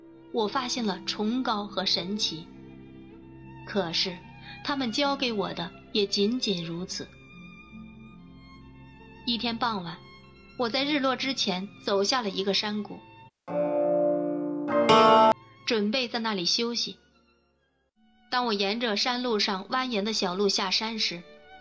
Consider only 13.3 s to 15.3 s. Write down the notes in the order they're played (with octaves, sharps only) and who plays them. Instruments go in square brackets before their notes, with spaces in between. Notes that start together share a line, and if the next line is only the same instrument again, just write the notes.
[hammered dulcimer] D3 F3
A#2 D#4 C6
[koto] A3 [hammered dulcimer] A#3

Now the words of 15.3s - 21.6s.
准备在那里休息。当我沿着山路上蜿蜒的小路下山时，